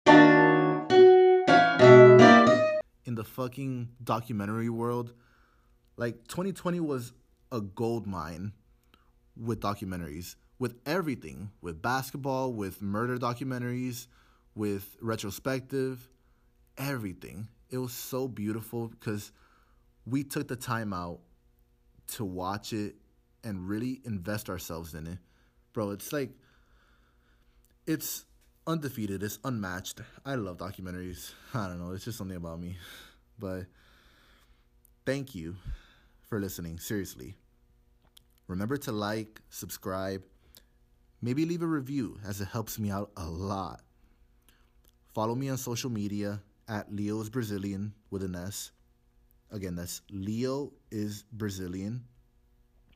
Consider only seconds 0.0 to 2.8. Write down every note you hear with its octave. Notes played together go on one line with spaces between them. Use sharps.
D#3 A#3 D4 F#4 C#5 A5
F#4
E3 C#4 F5 G#5
B2 G#3 E5
A#3 E4 G4 D5
D#5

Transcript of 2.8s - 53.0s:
in the fucking documentary world. Like, 2020 was a gold mine with documentaries, with everything, with basketball, with murder documentaries, with retrospective, everything. It was so beautiful because we took the time out to watch it and really invest ourselves in it. Bro, it's like it's undefeated, it's unmatched. I love documentaries. I don't know, it's just something about me. But thank you for listening, seriously. Remember to like, subscribe, maybe leave a review as it helps me out a lot. Follow me on social media at Leo's Brazilian with an S. Again, that's Leo is Brazilian.